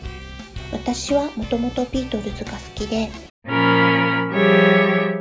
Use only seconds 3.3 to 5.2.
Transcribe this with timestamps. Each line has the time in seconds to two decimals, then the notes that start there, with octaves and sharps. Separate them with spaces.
3.48 A#2 F3 C#4 A#4 B5 F6
4.32 F3 G3 G4 G#4 C#5 E5